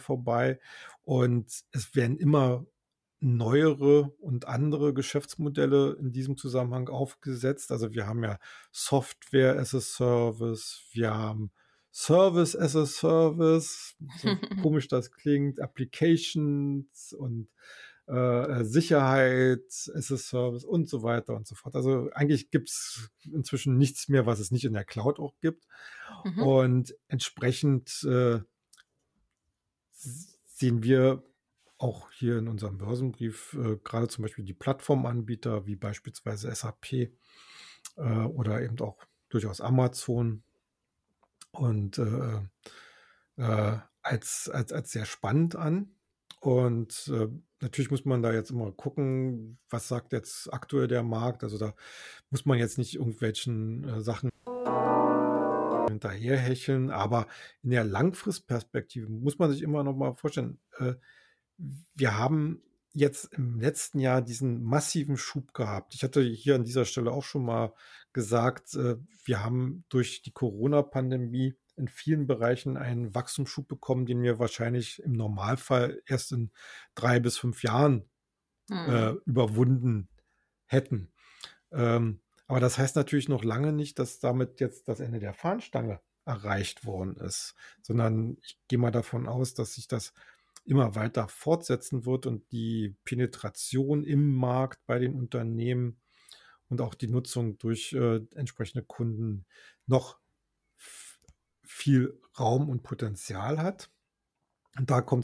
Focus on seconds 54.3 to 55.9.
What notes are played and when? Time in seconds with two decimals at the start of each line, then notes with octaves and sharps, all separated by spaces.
54.47 B3
54.65 B2 D#3 A3 B5
54.85 D4
55.35 D#3
55.51 C5
55.71 A#2 A#3 D#5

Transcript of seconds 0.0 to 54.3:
vorbei und es werden immer neuere und andere Geschäftsmodelle in diesem Zusammenhang aufgesetzt. Also wir haben ja Software as a Service, wir haben Service as a Service, so komisch das klingt, Applications und äh, Sicherheit as a Service und so weiter und so fort. Also eigentlich gibt's inzwischen nichts mehr, was es nicht in der Cloud auch gibt. Mhm. Und entsprechend äh, sehen wir auch hier in unserem Börsenbrief äh, gerade zum Beispiel die Plattformanbieter wie beispielsweise SAP äh, oder eben auch durchaus Amazon und äh, äh, als, als, als sehr spannend an. Und äh, natürlich muss man da jetzt immer gucken, was sagt jetzt aktuell der Markt. Also da muss man jetzt nicht irgendwelchen äh, Sachen